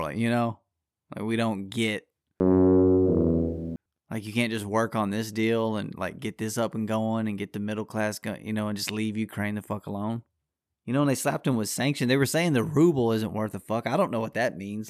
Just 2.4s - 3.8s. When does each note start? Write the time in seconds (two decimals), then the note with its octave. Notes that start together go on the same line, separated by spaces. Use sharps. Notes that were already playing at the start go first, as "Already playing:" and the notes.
Already playing: F#2
3.08 E2